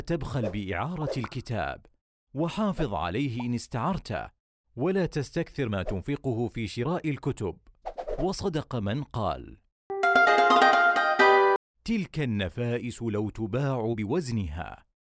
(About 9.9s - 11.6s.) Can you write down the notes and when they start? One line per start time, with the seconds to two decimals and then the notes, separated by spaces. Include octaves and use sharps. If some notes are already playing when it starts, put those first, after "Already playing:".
Already playing: G4
10.03 F5
10.15 F5
10.27 F4 G#4 C5 D#5
10.38 F5
10.50 C6 D#6
10.56 F5
10.61 D#5 G5
10.73 F5
10.96 D#5 G5
11.19 G4 B4 D5 D#5 G5